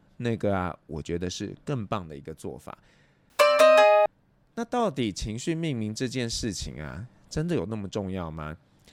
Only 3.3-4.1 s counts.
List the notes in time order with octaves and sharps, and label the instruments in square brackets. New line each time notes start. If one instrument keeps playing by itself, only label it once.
[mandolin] C4 D5
C4 D#5
G#4